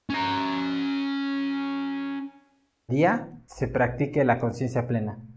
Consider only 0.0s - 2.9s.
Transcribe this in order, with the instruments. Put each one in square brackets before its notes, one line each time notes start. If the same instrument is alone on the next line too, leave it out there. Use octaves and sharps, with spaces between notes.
[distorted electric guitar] C#4 A#5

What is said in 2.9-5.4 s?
día se practique la conciencia plena.